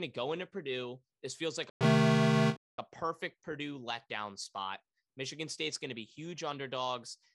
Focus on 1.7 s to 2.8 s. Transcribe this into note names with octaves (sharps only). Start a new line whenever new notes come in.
C3 D#3 A3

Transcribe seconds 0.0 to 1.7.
to go into Purdue. This feels like